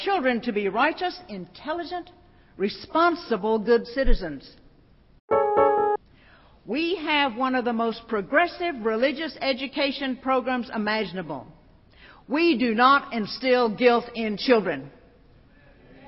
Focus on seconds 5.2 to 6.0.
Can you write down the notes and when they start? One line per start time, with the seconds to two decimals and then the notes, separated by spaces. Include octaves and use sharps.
5.31 G#4 A4 C#5
5.57 A4 C#5
5.78 A4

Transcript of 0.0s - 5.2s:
children to be righteous, intelligent, responsible, good citizens.